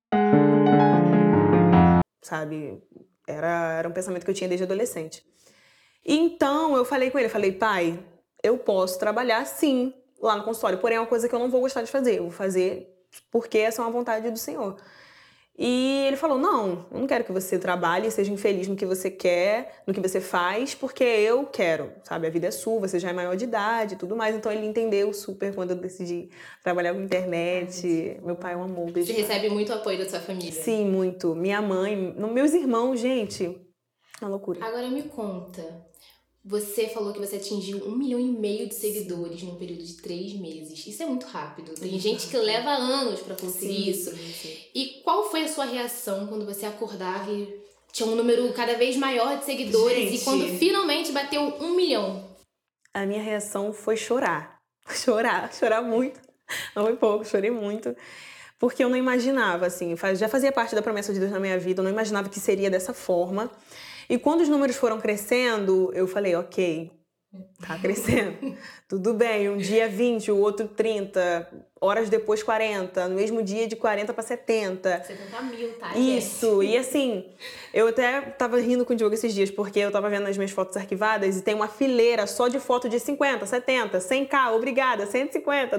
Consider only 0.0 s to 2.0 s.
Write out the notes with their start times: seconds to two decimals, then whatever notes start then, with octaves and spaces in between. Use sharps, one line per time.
0.12 G#3 F#5
0.33 D3
0.53 G#3
0.66 F#5
0.72 D3
0.79 G#5
0.93 F3
1.13 G#3
1.33 G#2
1.53 F3
1.73 F2 F#5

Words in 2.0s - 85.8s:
sabe? Era, era um pensamento que eu tinha desde adolescente. Então, eu falei com ele, falei, pai, eu posso trabalhar sim lá no consultório, porém é uma coisa que eu não vou gostar de fazer. Eu vou fazer porque essa é uma vontade do Senhor. E ele falou: Não, eu não quero que você trabalhe, seja infeliz no que você quer, no que você faz, porque eu quero, sabe? A vida é sua, você já é maior de idade e tudo mais. Então ele entendeu super quando eu decidi trabalhar com internet. Meu pai é um amor, beijo. Você recebe muito apoio da sua família. Sim, muito. Minha mãe, meus irmãos, gente, é uma loucura. Agora me conta. Você falou que você atingiu um milhão e meio de seguidores num período de três meses. Isso é muito rápido. Tem Muito gente que leva anos pra conseguir isso. sim, sim. E qual foi a sua reação quando você acordava e tinha um número cada vez maior de seguidores Gente. e quando finalmente bateu um milhão? A minha reação foi chorar. Chorar, chorar muito. Não foi pouco, chorei muito. Porque eu não imaginava, assim, já fazia parte da promessa de Deus na minha vida, eu não imaginava que seria dessa forma. E quando os números foram crescendo, eu falei, ok, tá crescendo. Tudo bem, um dia 20, o outro 30, horas depois 40, no mesmo dia de 40 para 70. 70 mil, tá? Isso, e assim, eu até tava rindo com o Diogo esses dias, porque eu tava vendo as minhas fotos arquivadas e tem uma fileira só de foto de 50, 70, 100k, obrigada, 150,